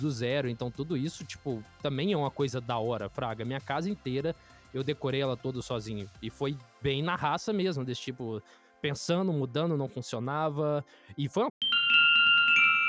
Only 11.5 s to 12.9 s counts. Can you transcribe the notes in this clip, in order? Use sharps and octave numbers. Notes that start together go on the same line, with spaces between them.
G7
F6 F7
E7
F6 F7
F6 F7
F7
F6 F7
E7
E6 D7
E7